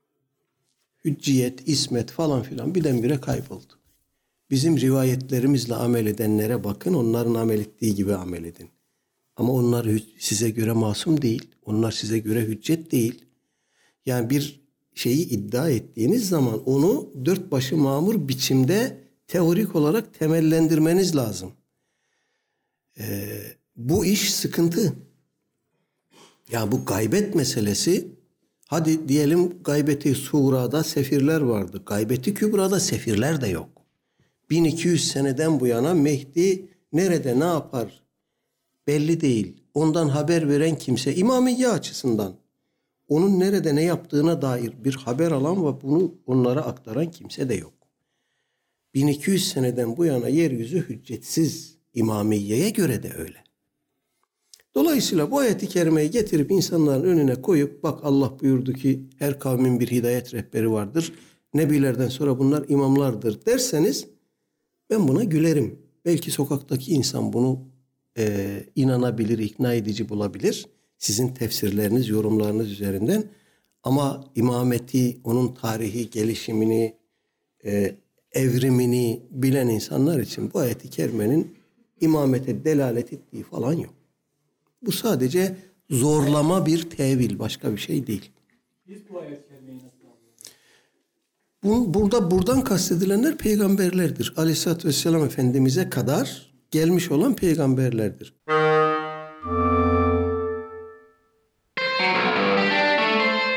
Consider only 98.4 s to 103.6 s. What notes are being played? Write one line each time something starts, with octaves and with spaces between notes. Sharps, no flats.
D#3
F2 B3 A4 D6
C5
F#3
B1
G2
G4
D4
A3
C5